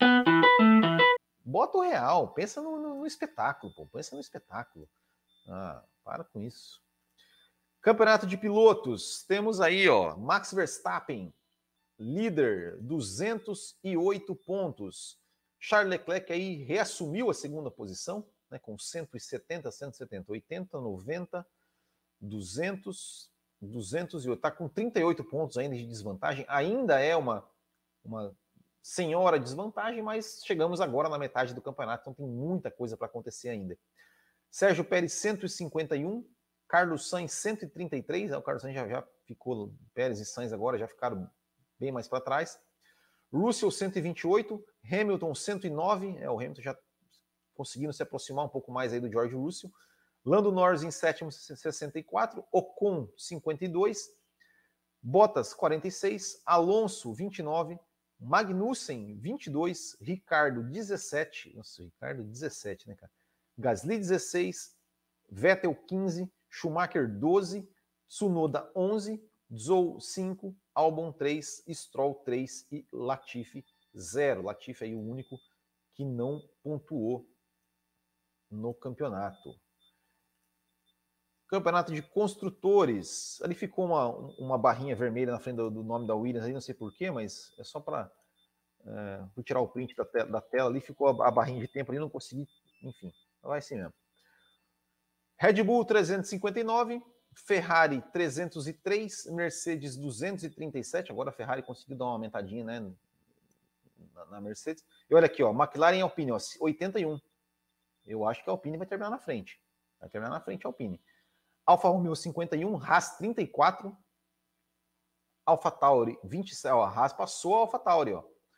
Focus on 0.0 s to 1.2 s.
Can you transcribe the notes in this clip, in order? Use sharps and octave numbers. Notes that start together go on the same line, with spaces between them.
B3
E3
B4
A3
E3
B4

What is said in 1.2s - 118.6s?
bota o real, pensa no, no, no espetáculo, pô, pensa no espetáculo. Ah, para com isso. Campeonato de pilotos, temos aí, ó, Max Verstappen, líder, 208 pontos. Charles Leclerc aí reassumiu a segunda posição, né, com 170, 170, 80, 90, 200, 208. Está com 38 pontos ainda de desvantagem. Ainda é uma, uma senhora desvantagem, mas chegamos agora na metade do campeonato, então tem muita coisa para acontecer ainda. Sérgio Pérez, 151. Carlos Sainz, 133. O Carlos Sainz já, já ficou, Pérez e Sainz agora já ficaram bem mais para trás. Russell 128, Hamilton 109, é o Hamilton já conseguindo se aproximar um pouco mais aí do George Russell. Lando Norris em sétimo 64, Ocon 52, Bottas 46, Alonso 29, Magnussen 22, Ricardo 17, nossa, Ricardo 17, né, cara? Gasly 16, Vettel 15, Schumacher 12, Tsunoda 11, Zhou 5, Albon 3, Stroll 3 e Latifi 0. Latifi aí o único que não pontuou no campeonato. Campeonato de construtores. Ali ficou uma, uma barrinha vermelha na frente do, do nome da Williams, aí não sei porquê, mas é só para é, vou tirar o print da, te da tela. Ali ficou a, a, barrinha de tempo ali, não consegui. Enfim, vai assim mesmo. Red Bull 359, Ferrari 303, Mercedes 237. Agora a Ferrari conseguiu dar uma aumentadinha, né? Na, na Mercedes. E olha aqui, ó, McLaren e Alpine, ó, 81. Eu acho que a Alpine vai terminar na frente. Vai terminar na frente a Alpine. Alfa Romeo 51, Haas 34. Alfa Tauri 27, ó, Haas passou a Alfa Tauri, ó.